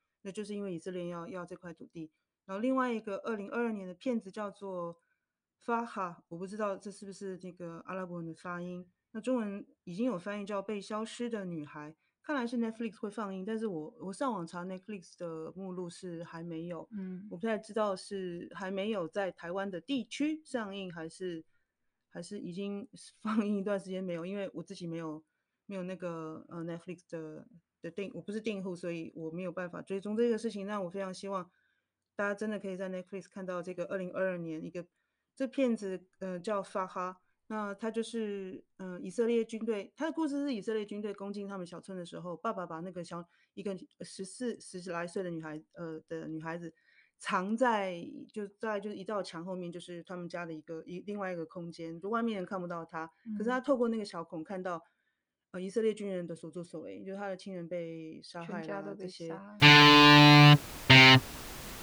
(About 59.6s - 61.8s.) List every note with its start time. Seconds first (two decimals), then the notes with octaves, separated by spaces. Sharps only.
59.62 D3
60.90 C3